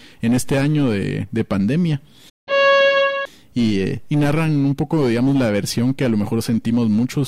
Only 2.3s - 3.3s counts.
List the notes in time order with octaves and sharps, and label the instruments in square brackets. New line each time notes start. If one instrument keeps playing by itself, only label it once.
[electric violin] C#5